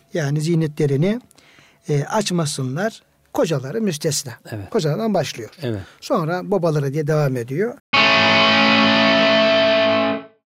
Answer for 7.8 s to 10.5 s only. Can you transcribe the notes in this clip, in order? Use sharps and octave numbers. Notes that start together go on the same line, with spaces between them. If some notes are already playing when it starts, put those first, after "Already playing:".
A3 C#4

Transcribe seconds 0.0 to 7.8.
Yani zinetlerini e, açmasınlar Kocaları müstesna. Evet. Kocalardan başlıyor. Evet. Sonra babaları diye devam ediyor.